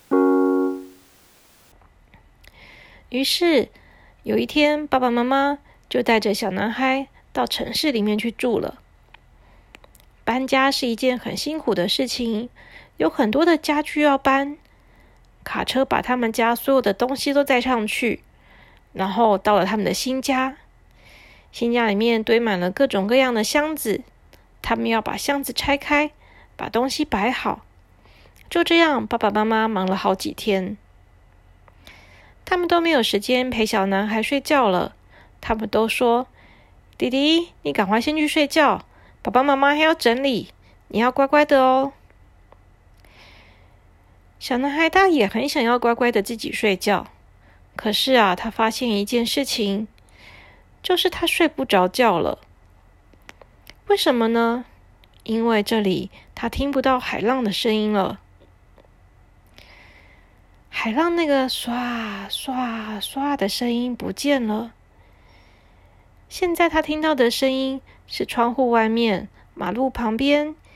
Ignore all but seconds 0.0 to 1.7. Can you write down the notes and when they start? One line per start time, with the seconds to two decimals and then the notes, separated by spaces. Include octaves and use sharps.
0.11 C#4 F#4 A#4